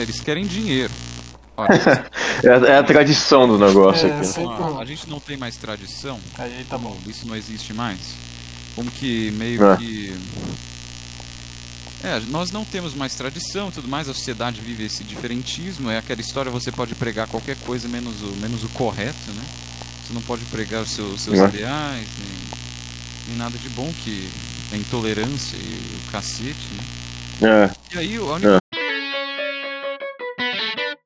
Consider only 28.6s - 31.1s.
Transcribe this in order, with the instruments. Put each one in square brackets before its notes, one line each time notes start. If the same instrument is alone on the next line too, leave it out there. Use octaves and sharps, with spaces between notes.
[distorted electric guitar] E4
[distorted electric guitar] D4 [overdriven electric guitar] B4
[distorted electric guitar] C#4 [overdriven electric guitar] A4
[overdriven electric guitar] C#5
D5
C#5
C#5
C#5
B4
[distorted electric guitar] B3 [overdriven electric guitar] B4
[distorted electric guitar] G3
[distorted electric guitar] A3 [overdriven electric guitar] A4
[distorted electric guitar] D4 [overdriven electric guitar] B4